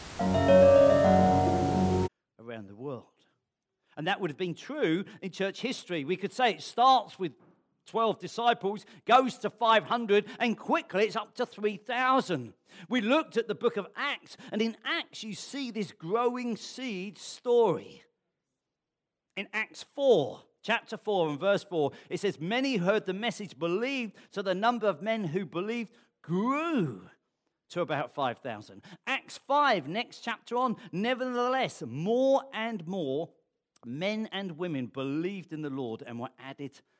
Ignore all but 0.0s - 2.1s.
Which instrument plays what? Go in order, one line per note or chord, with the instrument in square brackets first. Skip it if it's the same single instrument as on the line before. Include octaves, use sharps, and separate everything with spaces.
[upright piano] F#2 [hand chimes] F5
[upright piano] C#3 [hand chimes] E5
[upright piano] F#2 [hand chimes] C#5
[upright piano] C#3 [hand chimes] D5
[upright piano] C#3 [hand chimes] D#5
[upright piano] C#3 [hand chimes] E5
[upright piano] F#2 [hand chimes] F#5
[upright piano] F#2
C#3
F3
C#3
F#2
F#3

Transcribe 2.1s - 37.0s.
around the world. And that would have been true in church history. We could say it starts with 12 disciples, goes to 500, and quickly it's up to 3,000. We looked at the book of Acts, and in Acts, you see this growing seed story. In Acts 4, chapter 4 and verse 4, it says, Many heard the message, believed, so the number of men who believed grew to about 5,000. Acts 5, next chapter on, nevertheless, more and more men and women believed in the Lord and were added